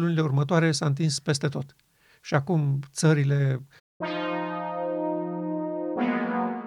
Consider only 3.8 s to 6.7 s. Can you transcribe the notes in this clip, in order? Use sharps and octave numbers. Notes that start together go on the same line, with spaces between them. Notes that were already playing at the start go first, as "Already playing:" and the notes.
F3 D#4
F#3 G#3 A#3 B3